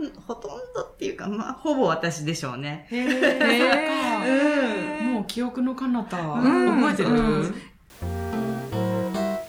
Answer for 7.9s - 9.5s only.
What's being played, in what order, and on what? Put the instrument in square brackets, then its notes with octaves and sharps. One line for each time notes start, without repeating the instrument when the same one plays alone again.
[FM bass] F2 [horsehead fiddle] A#3 G4
[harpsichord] C2 [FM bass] A3
[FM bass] A2 [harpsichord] F#3 [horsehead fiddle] E4 A#4 [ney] C5
[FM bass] G3 [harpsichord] F#4 C5 [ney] E5